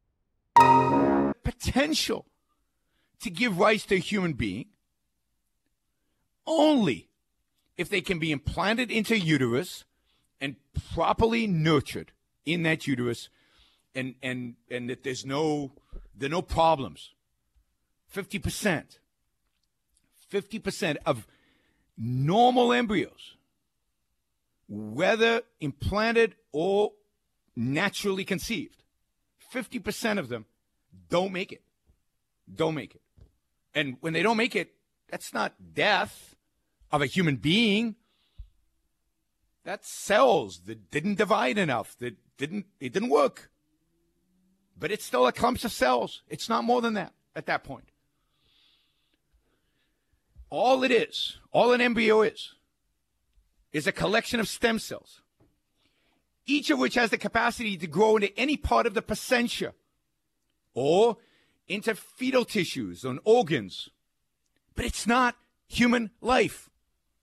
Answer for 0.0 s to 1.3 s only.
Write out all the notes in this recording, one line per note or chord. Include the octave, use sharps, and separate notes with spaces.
F2 C3 A#5 D#6
C#2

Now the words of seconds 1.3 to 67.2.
potential to give rise to a human being only if they can be implanted into uterus and properly nurtured in that uterus and, and, and that there's no, there are no problems. 50%. 50% of normal embryos, whether implanted or naturally conceived, 50% of them don't make it. Don't make it. And when they don't make it, that's not death of a human being. That's cells that didn't divide enough, that didn't, it didn't work. But it's still a clump of cells. It's not more than that at that point. All it is, all an embryo is, is a collection of stem cells, each of which has the capacity to grow into any part of the placenta or into fetal tissues and organs. But it's not human life.